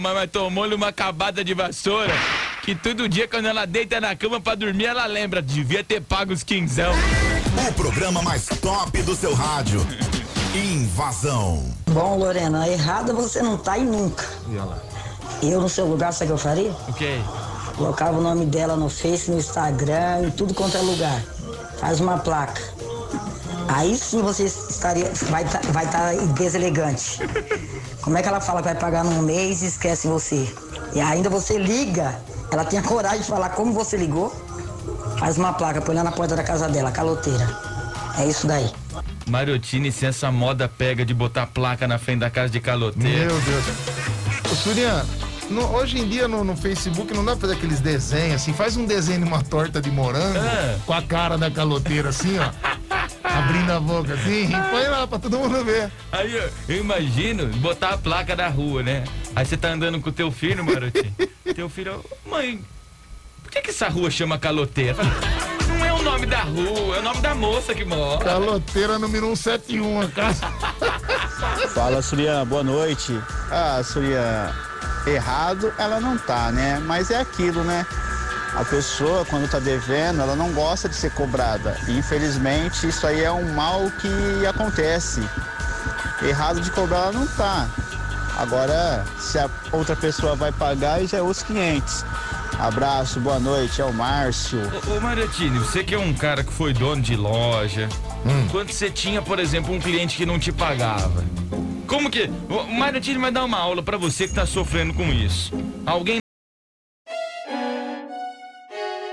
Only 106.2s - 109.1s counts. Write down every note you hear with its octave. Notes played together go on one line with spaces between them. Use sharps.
E5 F5
B3 C#4 D4 G#5
F#5
F#4 G#4 D#5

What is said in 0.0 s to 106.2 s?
mas, tomou-lhe uma cabada de vassoura. Que todo dia, quando ela deita na cama pra dormir, ela lembra. Devia ter pago os quinzão. O programa mais top do seu rádio. Invasão. Bom, Lorena, errada você não tá e nunca. Eu no seu lugar, sabe o que eu faria? O quê? Colocava o nome dela no Face, no Instagram, em tudo quanto é lugar. Faz uma placa. Aí sim você estaria, vai estar vai tá deselegante. Como é que ela fala que vai pagar num mês e esquece você? E ainda você liga, ela tem a coragem de falar como você ligou, faz uma placa, põe lá na porta da casa dela, caloteira. É isso daí. Mariotini, se essa moda pega de botar placa na frente da casa de caloteiro. Meu Deus. Ô, Surian, no- hoje em dia no, no Facebook não dá pra fazer aqueles desenhos assim. Faz um desenho de uma torta de morango É. com a cara da caloteira assim, ó. Abrindo a boca assim. E põe lá pra todo mundo ver. Aí eu, eu imagino botar a placa da rua, né? Aí você tá andando com o teu filho, Marotinho. teu filho, mãe, por que, que essa rua chama caloteira? Não é o nome da rua, é o nome da moça que mora. Caloteira número 171, a casa. Fala, Surian, boa noite. Ah, Surian, errado ela não tá, né? Mas é aquilo, né? A pessoa, quando tá devendo, ela não gosta de ser cobrada. E, infelizmente, isso aí é um mal que acontece. Errado de cobrar ela não tá. Agora, se a outra pessoa vai pagar, aí já é os 500. Abraço, boa noite, é o Márcio. Ô, ô Mariotini, você que é um cara que foi dono de loja, quando você tinha, por exemplo, um cliente que não te pagava, como que. O Mariotini vai dar uma aula pra você que tá sofrendo com isso. Alguém